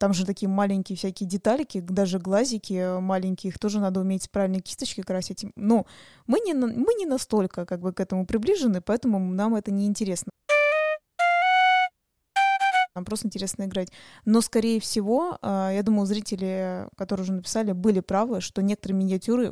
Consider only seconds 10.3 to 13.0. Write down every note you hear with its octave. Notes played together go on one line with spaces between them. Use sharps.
D5
D#5
F5
F#5
G5
G5
F#5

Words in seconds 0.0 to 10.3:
Там же такие маленькие всякие деталики, даже глазики маленькие, их тоже надо уметь правильно кисточки красить. Ну, мы не, мы не настолько как бы к этому приближены, поэтому нам это не интересно,